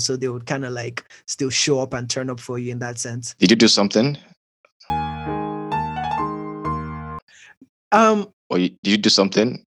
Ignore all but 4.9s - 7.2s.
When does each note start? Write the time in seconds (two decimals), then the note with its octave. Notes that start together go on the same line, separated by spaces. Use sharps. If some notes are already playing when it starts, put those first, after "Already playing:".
Already playing: D#2 G#5
5.26 D#3 G#3
5.72 D#2 A5
5.96 F#5
6.04 G#5
6.11 A5
6.18 D#3 G#3 C6
6.65 D#2 C6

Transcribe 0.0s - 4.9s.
So they would kind of like still show up and turn up for you in that sense. Did you do something,